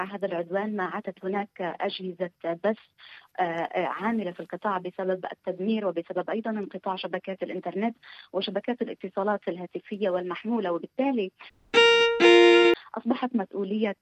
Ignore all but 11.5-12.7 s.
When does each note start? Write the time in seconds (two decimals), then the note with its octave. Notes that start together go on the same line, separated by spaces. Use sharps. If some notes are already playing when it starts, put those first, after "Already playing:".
11.74 A#4
12.20 F4 A#4